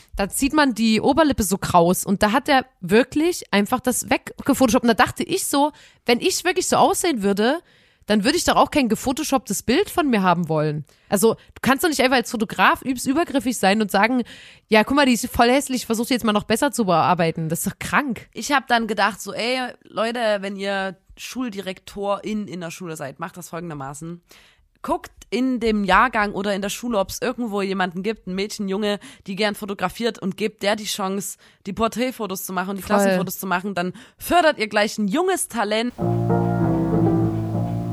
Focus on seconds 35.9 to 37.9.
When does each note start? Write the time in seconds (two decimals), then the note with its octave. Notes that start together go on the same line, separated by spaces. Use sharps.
35.98 A#1 A#2
36.30 A#1 A#2 A#4
36.60 C2 C3 E3
36.91 A#1 A2 E3 A4
37.06 G4
37.22 A1 A2 E3
37.53 A#1 A#2